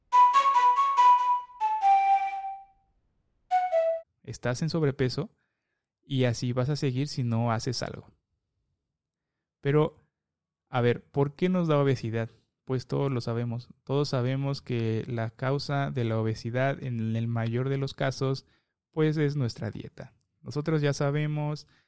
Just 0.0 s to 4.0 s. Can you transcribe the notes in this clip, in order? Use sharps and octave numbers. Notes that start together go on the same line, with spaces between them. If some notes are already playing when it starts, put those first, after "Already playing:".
B5
C#6
B5
C#6
B5
B5
A5
G5
F#5
E5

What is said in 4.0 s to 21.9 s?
Estás en sobrepeso y así vas a seguir si no haces algo. Pero, a ver, ¿por qué nos da obesidad? Pues todos lo sabemos. Todos sabemos que la causa de la obesidad en el mayor de los casos, pues es nuestra dieta. Nosotros ya sabemos,